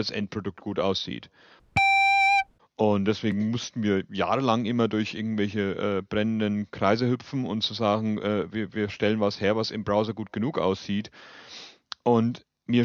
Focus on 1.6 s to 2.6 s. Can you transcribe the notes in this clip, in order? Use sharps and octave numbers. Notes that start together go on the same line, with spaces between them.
G5